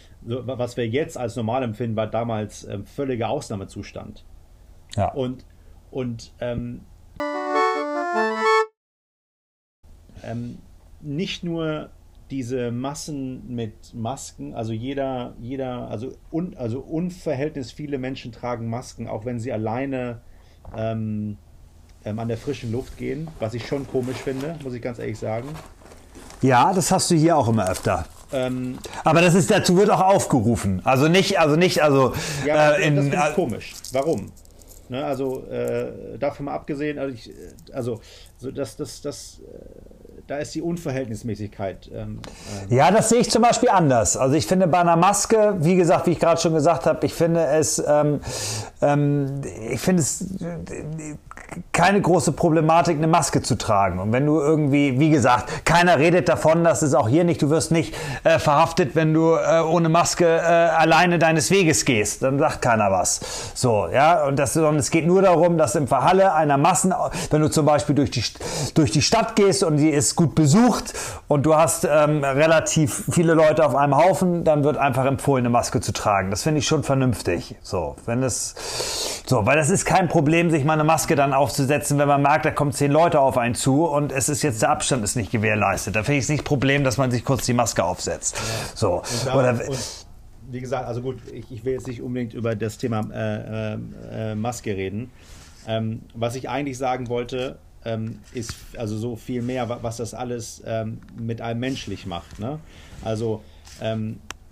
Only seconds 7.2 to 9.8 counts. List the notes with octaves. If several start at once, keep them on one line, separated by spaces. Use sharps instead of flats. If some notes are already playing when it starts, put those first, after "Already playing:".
Already playing: D4 B5
F#4
A4 C#6
D4
F4
A3 A5
A4 B5
C#6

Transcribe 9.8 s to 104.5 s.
ähm, nicht nur diese Massen mit Masken, also jeder, jeder, also, un, also unverhältnis viele Menschen tragen Masken, auch wenn sie alleine ähm, ähm, an der frischen Luft gehen, was ich schon komisch finde, muss ich ganz ehrlich sagen. Ja, das hast du hier auch immer öfter. Ähm, Aber das ist dazu wird auch aufgerufen. Also nicht, also nicht, also ja, äh, in, das ist komisch. Warum? Ne, also äh, davon mal abgesehen, also, ich, also so das, das, das, äh, da ist die Unverhältnismäßigkeit. Ähm, äh ja, das sehe ich zum Beispiel anders. Also ich finde bei einer Maske, wie gesagt, wie ich gerade schon gesagt habe, ich finde es, ähm, ähm, ich finde es keine große Problematik, eine Maske zu tragen. Und wenn du irgendwie, wie gesagt, keiner redet davon, dass es auch hier nicht, du wirst nicht äh, verhaftet, wenn du äh, ohne Maske äh, alleine deines Weges gehst. Dann sagt keiner was. So, ja, und das, sondern es geht nur darum, dass im Verhalle einer Massen, wenn du zum Beispiel durch die, durch die Stadt gehst und die ist gut besucht und du hast ähm, relativ viele Leute auf einem Haufen, dann wird einfach empfohlen, eine Maske zu tragen. Das finde ich schon vernünftig. So, wenn es, so, weil das ist kein Problem, sich mal eine Maske dann aufzusetzen, wenn man merkt, da kommen zehn Leute auf einen zu und es ist jetzt der Abstand ist nicht gewährleistet. Da finde ich es nicht Problem, dass man sich kurz die Maske aufsetzt. So. Oder, wie gesagt, also gut, ich, ich, will jetzt nicht unbedingt über das Thema äh, äh, äh, Maske reden. Ähm, was ich eigentlich sagen wollte, ähm, ist also so viel mehr, was das alles ähm, mit einem menschlich macht. Ne? Also ähm,